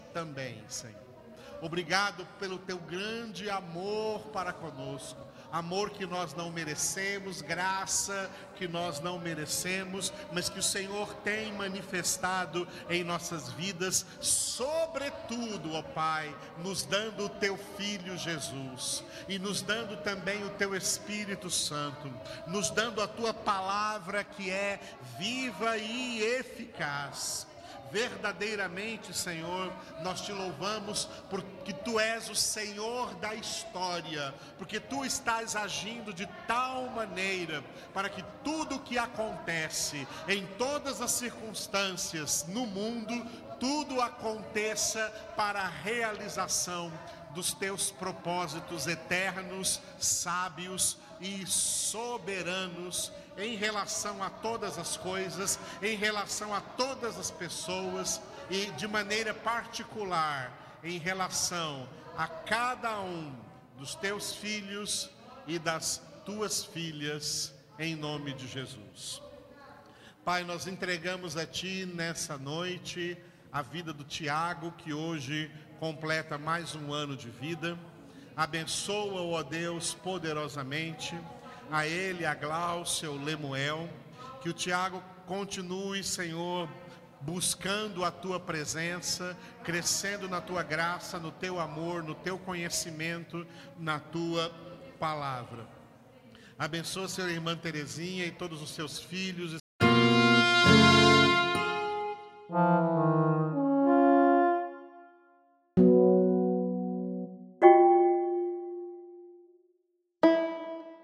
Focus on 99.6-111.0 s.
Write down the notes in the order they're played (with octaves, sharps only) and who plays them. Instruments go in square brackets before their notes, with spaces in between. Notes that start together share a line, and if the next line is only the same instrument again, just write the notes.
[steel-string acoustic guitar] B2 A#3 [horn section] F4
[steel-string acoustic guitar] F#2 C#3 A3
G#4
[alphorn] E3 [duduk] F3
[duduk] D#3
[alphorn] C#4
[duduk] F4
[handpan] F#3 B3
[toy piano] F4 F#4 D#5 G5 C#6
[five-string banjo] E4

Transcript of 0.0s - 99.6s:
também, Senhor. Obrigado pelo teu grande amor para conosco. Amor que nós não merecemos, graça que nós não merecemos, mas que o Senhor tem manifestado em nossas vidas, sobretudo, ó Pai, nos dando o teu filho Jesus e nos dando também o teu Espírito Santo, nos dando a tua palavra que é viva e eficaz verdadeiramente, Senhor, nós te louvamos porque tu és o Senhor da história, porque tu estás agindo de tal maneira para que tudo o que acontece em todas as circunstâncias no mundo, tudo aconteça para a realização dos teus propósitos eternos, sábios e soberanos em relação a todas as coisas, em relação a todas as pessoas e de maneira particular em relação a cada um dos teus filhos e das tuas filhas, em nome de Jesus. Pai, nós entregamos a Ti nessa noite a vida do Tiago, que hoje completa mais um ano de vida. Abençoa-o, ó Deus, poderosamente. A ele, a Glaucia, o Lemuel. Que o Tiago continue, Senhor, buscando a tua presença, crescendo na tua graça, no teu amor, no teu conhecimento, na tua palavra. Abençoa, Senhor, a irmã Terezinha e todos os seus filhos e